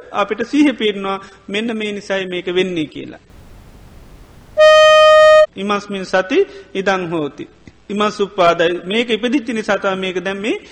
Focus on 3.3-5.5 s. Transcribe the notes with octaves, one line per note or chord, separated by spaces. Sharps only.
D#5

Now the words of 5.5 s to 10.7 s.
ඉමස්මින් සති ඉදං හෝති. ඉමස් උපාදයි මේක ඉපදිච්චි නිසාතා මේක දැම්මේ